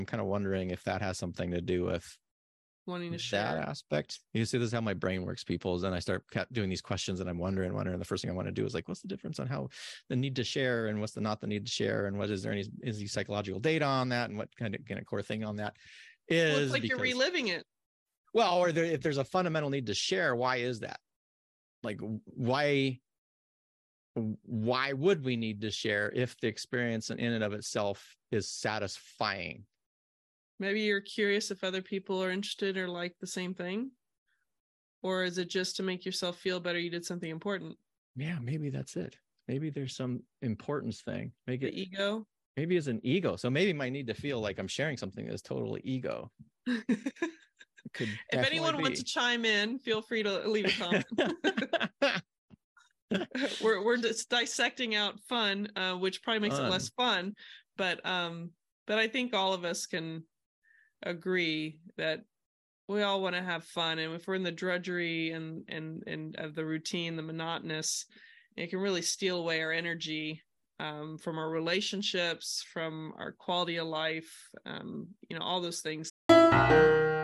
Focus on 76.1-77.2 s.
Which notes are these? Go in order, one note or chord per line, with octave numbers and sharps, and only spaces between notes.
E4
B1
D#3